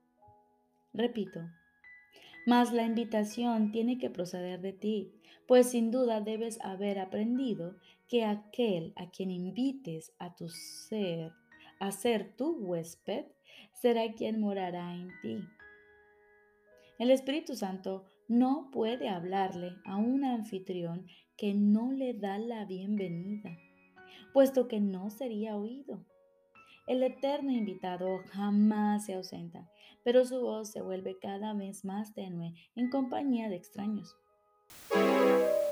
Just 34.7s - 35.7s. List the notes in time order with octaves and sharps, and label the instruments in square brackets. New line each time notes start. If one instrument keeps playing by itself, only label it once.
[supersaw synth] G3 C4 E4 G#4 C#5 [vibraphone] A#4
[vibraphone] B4
D#5
D5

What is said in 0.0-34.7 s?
Repito, mas la invitación tiene que proceder de ti, pues sin duda debes haber aprendido que aquel a quien invites a tu ser, a ser tu huésped, será quien morará en ti. El Espíritu Santo no puede hablarle a un anfitrión que no le da la bienvenida, puesto que no sería oído. El eterno invitado jamás se ausenta, pero su voz se vuelve cada vez más tenue en compañía de extraños.